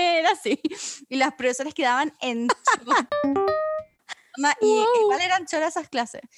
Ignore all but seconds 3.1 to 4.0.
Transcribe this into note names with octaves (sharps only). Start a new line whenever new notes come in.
D5
C#4
G4
D#5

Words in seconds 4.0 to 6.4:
Y Wow. igual eran choras esas clases.